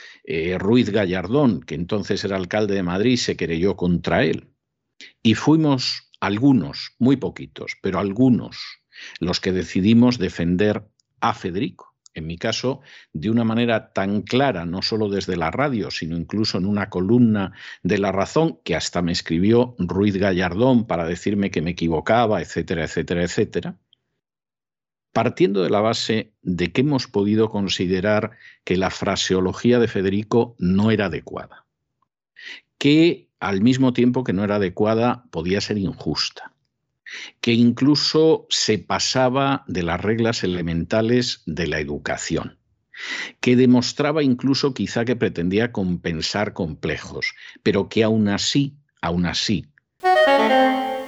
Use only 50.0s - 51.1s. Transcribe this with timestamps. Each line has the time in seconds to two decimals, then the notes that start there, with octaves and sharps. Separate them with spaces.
50.04 F#4
50.16 D#5
50.27 C#4
50.38 A3
50.49 C4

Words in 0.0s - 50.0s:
eh, Ruiz Gallardón, que entonces era alcalde de Madrid, se querelló contra él. Y fuimos algunos, muy poquitos, pero algunos, los que decidimos defender a Federico. En mi caso, de una manera tan clara, no solo desde la radio, sino incluso en una columna de La Razón, que hasta me escribió Ruiz Gallardón para decirme que me equivocaba, etcétera, etcétera, etcétera partiendo de la base de que hemos podido considerar que la fraseología de Federico no era adecuada, que al mismo tiempo que no era adecuada podía ser injusta, que incluso se pasaba de las reglas elementales de la educación, que demostraba incluso quizá que pretendía compensar complejos, pero que aún así, aún así,